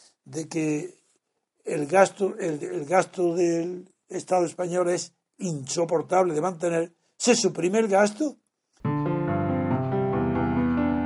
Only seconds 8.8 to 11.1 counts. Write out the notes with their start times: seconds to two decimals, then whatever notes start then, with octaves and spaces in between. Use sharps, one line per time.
8.85 D3
9.06 F3
9.28 G2
9.49 C4
9.71 C3
9.92 G3
10.13 E2
10.35 E2
10.57 B3
10.77 D4